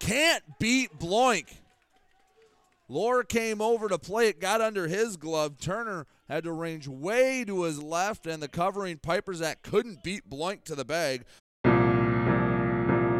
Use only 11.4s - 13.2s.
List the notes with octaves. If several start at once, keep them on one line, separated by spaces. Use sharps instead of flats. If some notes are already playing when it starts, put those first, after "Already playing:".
C2 A#2 F3
C2 A#2 F3
C2 A#2 F3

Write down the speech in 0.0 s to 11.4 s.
Can't beat Bloink. Lohr came over to play it, got under his glove. Turner had to range way to his left, and the covering Piperzak couldn't beat Bloink to the bag.